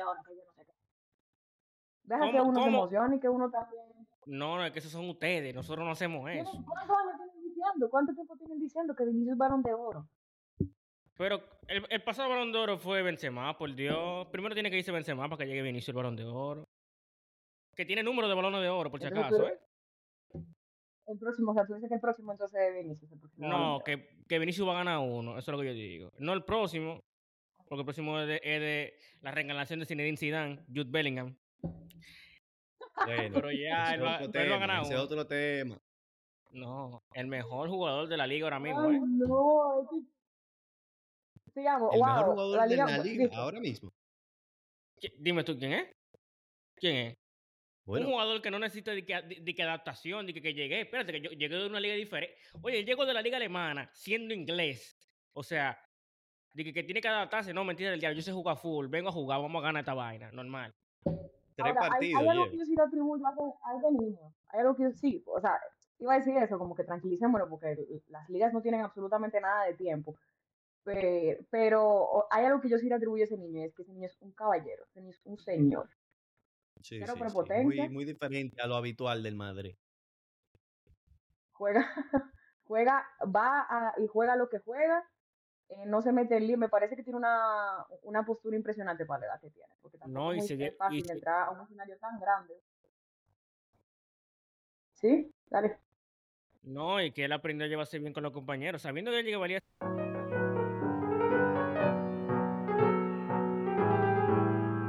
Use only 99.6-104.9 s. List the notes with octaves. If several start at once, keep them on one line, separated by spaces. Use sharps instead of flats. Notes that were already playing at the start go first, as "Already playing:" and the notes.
A2 F#3 C#5
D#5
C#5
A2 F#3 B4
A#4
G2 D3 G3
G#4
A4
A#4
G2 D3 G3 B4
C#5
D#5
B2 F#3 D5
B2 F#3
G#4
B2 F#3 A4
B2 F#3
G4
A2 E3 G3 G#4
G4
G4
G#4
A2 E3 G3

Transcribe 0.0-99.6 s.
oro, que yo no sé qué. Deja que ¿Cómo- uno se emocione y que uno también. No, no, es que esos son ustedes. Nosotros no hacemos eso. ¿Tienen- ¿Cuántos años tienen diciendo? ¿Cuánto tiempo tienen diciendo que Vinicius es balón de oro? Pero el, el pasado balón de oro fue Benzema, por Dios. Primero tiene que irse Benzema para que llegue Vinicius el balón de oro. Que tiene número de balones de oro, por si acaso, ¿eh? El próximo, o sea, tú dices que el próximo entonces es Vinicius. El próximo balón No, que, que Vinicius va a ganar uno. Eso es lo que yo digo. No el próximo, porque el próximo es de, es de la reencarnación de Zinedine Zidane, Jude Bellingham. Bueno, Pero ya, él va, él va a ganar ese es uno. otro tema. No, el mejor jugador de la liga ahora mismo, Ay, ¿eh? no, es que. Se llama, El wow, mejor jugador la de liga. la liga ahora mismo. ¿Qui- Dime tú, ¿quién es? ¿Quién es? Bueno, Un jugador que no necesita de que, de- de que adaptación, de que, que llegué. Espérate, que yo llegué de una liga diferente. Oye, él llegó de la liga alemana siendo inglés. O sea, de que, que tiene que adaptarse. No, mentira del diablo. Yo sé jugar full. Vengo a jugar, vamos a ganar esta vaina. Normal. tres Ahora, hay, partidos hay algo lleva. que yo sí le atribuyo a este, este niño. Hay algo que yo sí, o sea, iba a decir eso, como que tranquilicémonos, porque las ligas no tienen absolutamente nada de tiempo. Pe- Pero, o- hay algo que yo sí le atribuyo a ese niño, y es que ese niño es un caballero, ese niño es un señor. Sí, cero sí, sí. prepotencia. Muy, muy diferente a lo habitual del Madrid. Juega, juega, va a- y juega lo que juega. eh, no se mete en lío. Me parece que tiene una, una postura impresionante para la edad que tiene. Porque tampoco No, y es y fácil si- entrar a un escenario tan grande. ¿Sí? Dale. No, y que él aprendió a llevarse bien con los compañeros, sabiendo que él valía